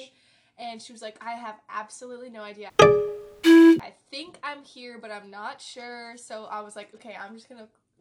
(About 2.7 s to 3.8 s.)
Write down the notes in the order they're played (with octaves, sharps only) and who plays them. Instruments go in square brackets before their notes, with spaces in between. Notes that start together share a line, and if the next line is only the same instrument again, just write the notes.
[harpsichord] G#4 D5
[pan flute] E4